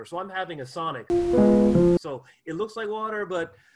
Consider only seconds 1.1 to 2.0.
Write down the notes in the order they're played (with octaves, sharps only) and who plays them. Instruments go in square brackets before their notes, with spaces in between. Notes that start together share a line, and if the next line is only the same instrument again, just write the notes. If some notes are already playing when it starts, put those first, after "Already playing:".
Already playing: [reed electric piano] F4
[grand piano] G#3 B3
F3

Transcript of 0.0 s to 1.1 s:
So I'm having a Sonic.